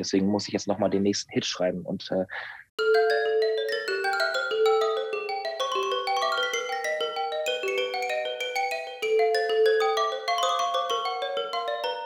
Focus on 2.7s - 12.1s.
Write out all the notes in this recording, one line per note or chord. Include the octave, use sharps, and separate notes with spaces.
A4 F6
F5 G6
D5 G#6
A4
E5
C#5
A#6
A#4 A6
G4 F#6
G5 G6
F6
E5 F#6
C5 F6
A4
G5 E6
E5 D#6
C5
G#4
G5
E5
C5 C#6
G4 C6
C#6
B4
G5
C#6
E5 D6
F6
B4
B6
A#4 C7
G5 A#6
D#5 B6
A#4
G5
D#5
B4 D#7
G4 C#7
B4 D7
F#5
D7
D#5 D#7
B4
B4 D7
G5 C#7
E5 D#7
B4
A4 D7
F5
C5 A6
A4
C5 G#6
G5 D#6
E5 D6
C5
F5 C#6
C5 C6 D#6
D6
F5 C#6
C5 D6
A#4 C#6
F#5
C#5
A#4
F5 C6
D5
B4 A#5